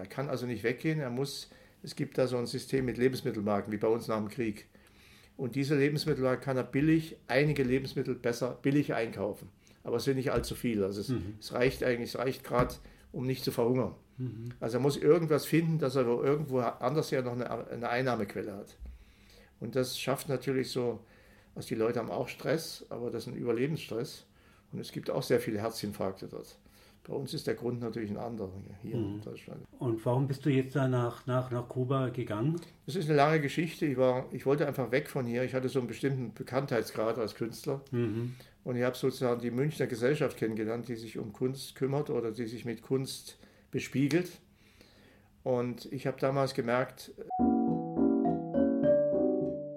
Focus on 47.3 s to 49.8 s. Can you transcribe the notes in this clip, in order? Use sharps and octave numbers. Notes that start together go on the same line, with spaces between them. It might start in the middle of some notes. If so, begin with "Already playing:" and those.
Already playing: F#5
G3 A#3 C#4 E4
E3
G3 A#3 C#4 E4
E3 F5
G3 A#3 C#4 E4 C#5
D3 D5
G3 C4 D#4 F#4
D3